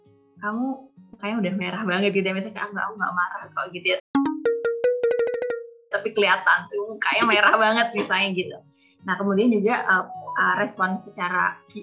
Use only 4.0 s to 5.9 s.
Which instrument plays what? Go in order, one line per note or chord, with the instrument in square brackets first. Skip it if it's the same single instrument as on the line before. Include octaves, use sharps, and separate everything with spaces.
[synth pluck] C#4
D#4
A#4
A#4
B4
A#4
B4
A#4
B4
A#4
B4
A#4